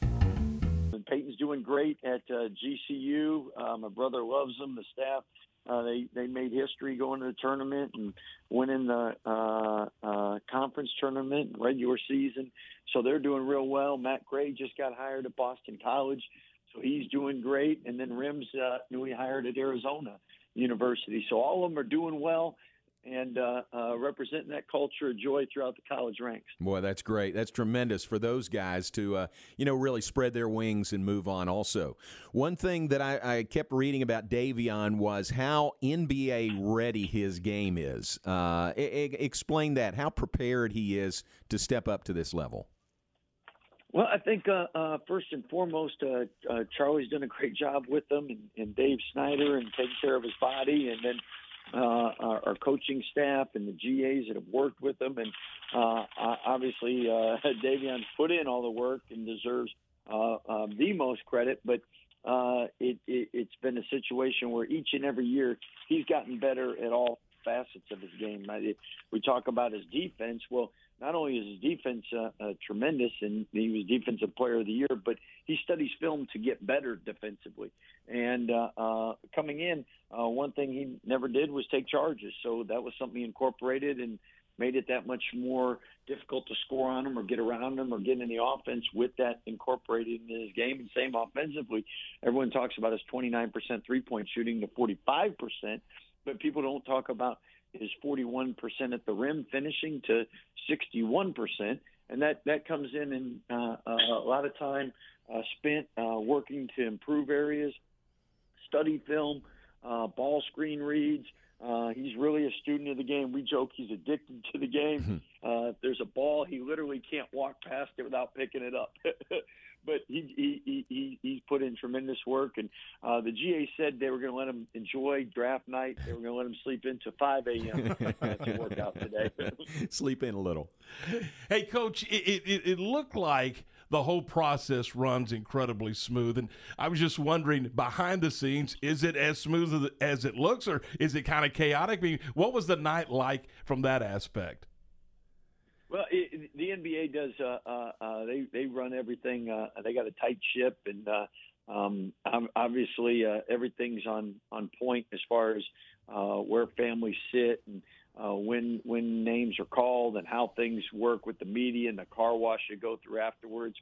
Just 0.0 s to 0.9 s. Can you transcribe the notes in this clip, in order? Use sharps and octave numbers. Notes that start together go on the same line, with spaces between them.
A#1
F#2
D2
E2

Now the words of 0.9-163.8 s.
and Peyton's doing great at uh, GCU. Uh, my brother loves them. The staff uh, they they made history going to the tournament and winning the uh, uh, conference tournament regular season. So they're doing real well. Matt Gray just got hired at Boston College, so he's doing great. And then Rims uh, newly hired at Arizona University. So all of them are doing well and uh, uh, representing that culture of joy throughout the college ranks. Boy, that's great. That's tremendous for those guys to, uh, you know, really spread their wings and move on. Also, one thing that I, I kept reading about Davion was how NBA ready his game is. Uh, explain that. How prepared he is to step up to this level. Well, I think uh, uh, first and foremost, uh, uh, Charlie's done a great job with them, and, and Dave Snyder, and taking care of his body, and then uh, our, our coaching staff and the GAs that have worked with them. And uh, obviously, uh, Davion's put in all the work and deserves uh, uh, the most credit. But uh, it, it, it's been a situation where each and every year he's gotten better at all facets of his game. We talk about his defense. Well, not only is his defense uh, uh, tremendous, and he was defensive player of the year, but he studies film to get better defensively. And uh, uh, coming in, uh, one thing he never did was take charges, so that was something he incorporated and made it that much more difficult to score on him or get around him or get in the offense with that incorporated in his game. And same offensively, everyone talks about his 29% three point shooting to 45%, but people don't talk about is 41% at the rim, finishing to 61%, and that that comes in in uh, a lot of time uh, spent uh, working to improve areas, study film, uh, ball screen reads. Uh, he's really a student of the game. We joke he's addicted to the game, uh, if there's a ball, he literally can't walk past it without picking it up. but he, he he he's put in tremendous work, and uh, the GA said they were going to let him enjoy draft night. They were going to let him sleep into 5 a.m. to work out today. sleep in a little. Hey, Coach, it, it, it looked like the whole process runs incredibly smooth, and I was just wondering behind the scenes, is it as smooth as it looks, or is it kind of chaotic? I mean, what was the night like from that aspect? Well, it, the NBA does. Uh, uh, uh, they they run everything. Uh, they got a tight ship, and uh, um, obviously uh, everything's on on point as far as uh, where families sit and uh, when when names are called and how things work with the media and the car wash you go through afterwards.